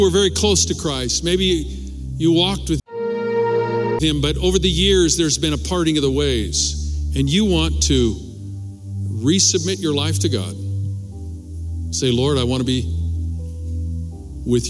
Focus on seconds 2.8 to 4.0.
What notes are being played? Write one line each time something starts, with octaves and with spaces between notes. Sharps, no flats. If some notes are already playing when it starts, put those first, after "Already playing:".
A#2 F3 G#3 A#4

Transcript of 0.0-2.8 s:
were very close to Christ. Maybe you walked with